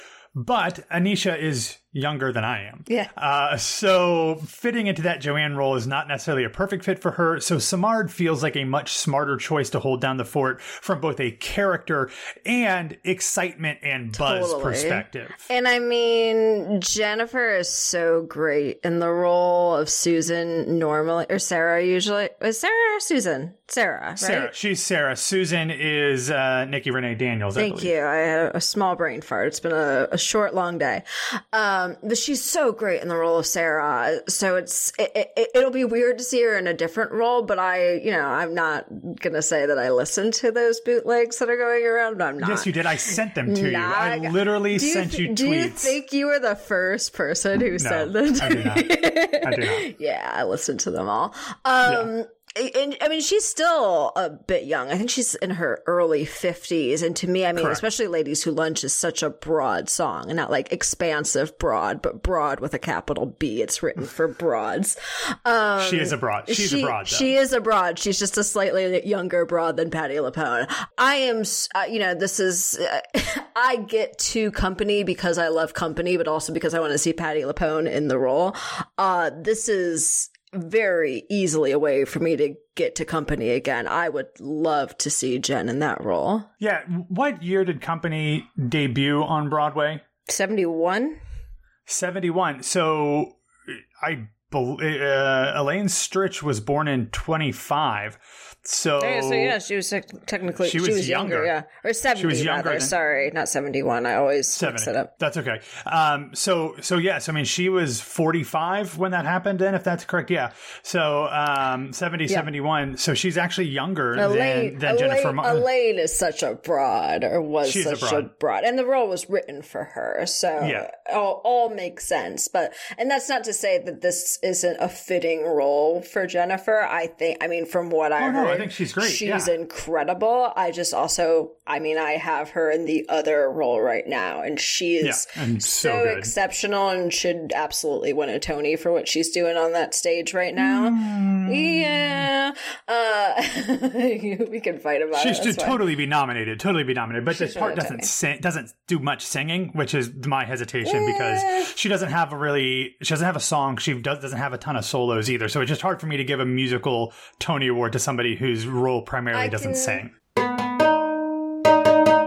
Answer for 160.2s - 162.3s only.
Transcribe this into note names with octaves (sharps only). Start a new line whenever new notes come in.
B3
B3
D#4
D#4
D#4
D#4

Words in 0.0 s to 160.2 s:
but Anisha is younger than I am. Yeah. Uh, so fitting into that Joanne role is not necessarily a perfect fit for her. So Simard feels like a much smarter choice to hold down the fort from both a character and excitement and buzz Totally. perspective. And I mean, Jennifer is so great in the role of Susan normally, or Sarah usually. Was Sarah or Susan? Sarah, right? Sarah, she's Sarah. Susan is uh, Nikki Renee Daniels. Thank believe. you. I had a small brain fart. It's been a, a short, long day. Um, but she's so great in the role of Sarah. So it's, it, it, it'll be weird to see her in a different role, but I, you know, I'm not going to say that I listened to those bootlegs that are going around. I'm not. Yes, you did. I sent them to you. I literally you sent th- you Do you think you were the first person who no, sent them to I do not. I do not. yeah, I listened to them all. Um, and I mean, she's still a bit young. I think she's in her early fifties. And to me, I mean, Correct. especially "Ladies Who Lunch" is such a broad song, and not like expansive broad, but broad with a capital B. It's written for broads. Um, She is a broad. She's she, a broad. Though. She is a broad. She's just a slightly younger broad than Patti LuPone. I am, uh, you know, this is, uh, I get to company because I love company, but also because I want to see Patti LuPone in the role. Uh, this is very easily a way for me to get to company again. I would love to see Jen in that role. Yeah. What year did Company debut on Broadway? 71? 71. So I bel uh, Elaine Stritch was born in 25. So, yeah, she was technically, She was younger. yeah. Or 70, she was younger rather. than- Sorry, not 71. I always mix it up. That's okay. Um, so, so yes, I mean, she was 45 when that happened then, if that's correct. Yeah. So, um, 70, 71. So she's actually younger Elaine, than, than Jennifer. Elaine, Elaine is such a broad, or was She's such a broad. broad. and the role was written for her, so Yeah. all, all makes sense. But and that's not to say that this isn't a fitting role for Jennifer. I think, I mean, from what I Oh, no, heard, I think she's great, She's yeah. incredible. I just also, I mean, I have her in the other role right now, and she is Yeah, and so so exceptional and should absolutely win a Tony for what she's doing on that stage right now. Mm. Yeah, uh, we can fight about She it. should that's fine. totally be nominated. Totally be nominated. But this part doesn't sing, doesn't do much singing, which is my hesitation because she doesn't have a really she doesn't have a song. She does, doesn't have a ton of solos either. So it's just hard for me to give a musical Tony Award to somebody whose role primarily doesn't can, sing.